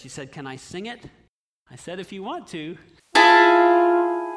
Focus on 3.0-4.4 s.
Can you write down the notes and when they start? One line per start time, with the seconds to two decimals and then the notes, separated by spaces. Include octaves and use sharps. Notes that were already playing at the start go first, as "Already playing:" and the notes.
3.15 E4 F4 G#4 A5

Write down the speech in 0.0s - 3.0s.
She said, Can I sing it? I said, If you want to.